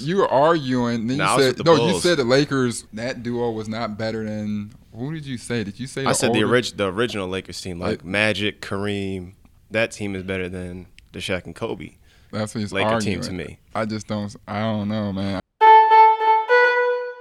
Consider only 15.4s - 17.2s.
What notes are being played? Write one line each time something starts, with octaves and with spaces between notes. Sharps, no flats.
A4
A4
A4
B4